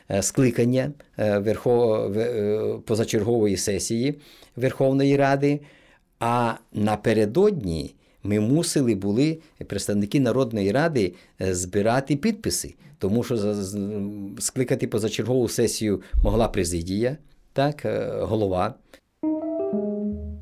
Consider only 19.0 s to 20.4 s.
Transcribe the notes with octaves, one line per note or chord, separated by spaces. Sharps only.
D#4
E5
G4
G#3
D#2